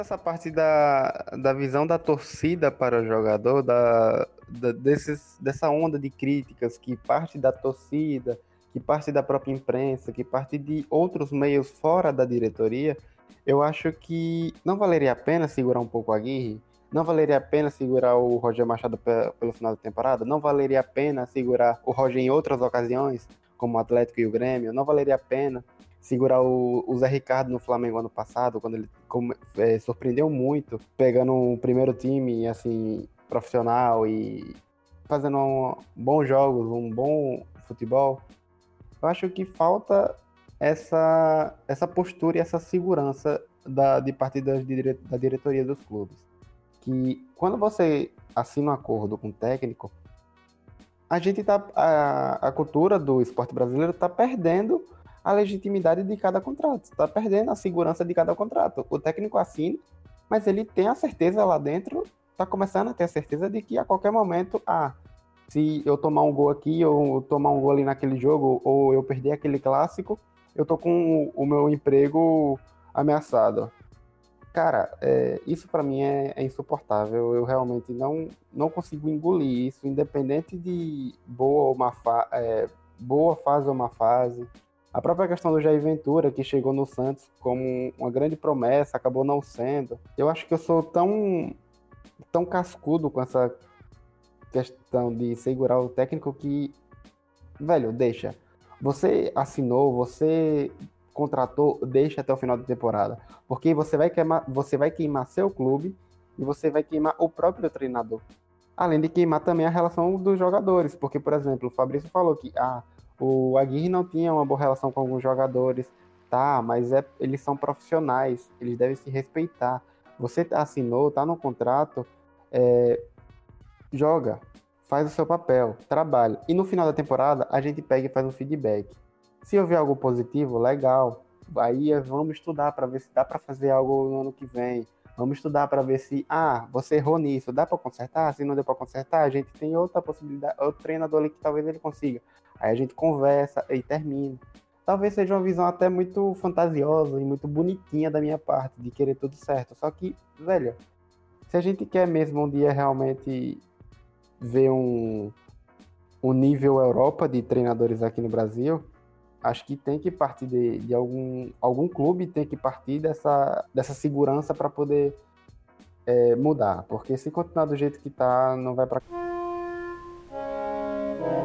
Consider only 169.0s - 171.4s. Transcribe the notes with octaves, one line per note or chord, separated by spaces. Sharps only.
F4
G#3 C#4
C#3 E3 F3 D#4 E4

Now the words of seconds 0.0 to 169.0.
essa parte da, da visão da torcida para o jogador, da, da, desses, dessa onda de críticas que parte da torcida, que parte da própria imprensa, que parte de outros meios fora da diretoria, eu acho que não valeria a pena segurar um pouco a Aguirre, não valeria a pena segurar o Roger Machado pelo final da temporada? Não valeria a pena segurar o Roger em outras ocasiões? Como o Atlético e o Grêmio, não valeria a pena segurar o, o Zé Ricardo no Flamengo ano passado, quando ele é, surpreendeu muito, pegando um primeiro time assim profissional e fazendo um, bons jogos, um bom futebol. Eu acho que falta essa, essa postura e essa segurança da, de parte da, da diretoria dos clubes. Que quando você assina um acordo com o técnico, a gente tá. A, a cultura do esporte brasileiro tá perdendo a legitimidade de cada contrato. Está perdendo a segurança de cada contrato. O técnico assina, mas ele tem a certeza lá dentro, está começando a ter a certeza de que a qualquer momento, ah, se eu tomar um gol aqui, ou tomar um gol ali naquele jogo, ou eu perder aquele clássico, eu tô com o meu emprego ameaçado. Cara, é, isso para mim é, é, insuportável. Eu realmente não, não consigo engolir isso, independente de boa ou má fa é, boa fase ou má fase. A própria questão do Jair Ventura, que chegou no Santos como uma grande promessa, acabou não sendo. Eu acho que eu sou tão, tão cascudo com essa questão de segurar o técnico que, velho, deixa. Você assinou, você contratou, deixa até o final da temporada. Porque você vai queimar, você vai queimar seu clube e você vai queimar o próprio treinador. Além de queimar também a relação dos jogadores. Porque, por exemplo, o Fabrício falou que ah, o Aguirre não tinha uma boa relação com alguns jogadores, tá, mas é, eles são profissionais, eles devem se respeitar. Você assinou, tá no contrato, é, joga, faz o seu papel, trabalha. E no final da temporada, a gente pega e faz um feedback. Se houver algo positivo, legal. Aí vamos estudar para ver se dá para fazer algo no ano que vem. Vamos estudar para ver se, ah, você errou nisso, dá para consertar? Se não deu para consertar, a gente tem outra possibilidade, outro treinador ali que talvez ele consiga. Aí a gente conversa e termina. Talvez seja uma visão até muito fantasiosa e muito bonitinha da minha parte, de querer tudo certo. Só que, velho, se a gente quer mesmo um dia realmente ver um, um nível Europa de treinadores aqui no Brasil, acho que tem que partir de, de algum, algum clube, tem que partir dessa, dessa segurança para poder é, mudar. Porque se continuar do jeito que está, não vai para